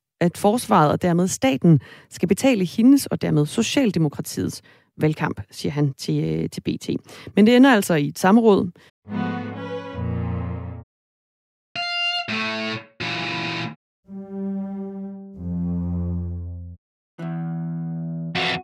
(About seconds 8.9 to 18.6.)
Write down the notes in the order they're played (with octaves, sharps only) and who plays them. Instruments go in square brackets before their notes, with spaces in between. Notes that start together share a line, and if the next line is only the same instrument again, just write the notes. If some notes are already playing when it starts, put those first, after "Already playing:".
[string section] G#2 F3 A3 B3 F#4
C#4 B4
F2 A#2
[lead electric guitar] F5
A2 A3
A#2 E3
[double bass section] G3
F2
[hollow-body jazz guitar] E2 E3
[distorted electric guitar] F2 E3 [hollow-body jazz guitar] F#4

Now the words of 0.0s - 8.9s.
at forsvaret og dermed staten skal betale hendes og dermed Socialdemokratiets valgkamp, siger han til, øh, til BT. Men det ender altså i et samråd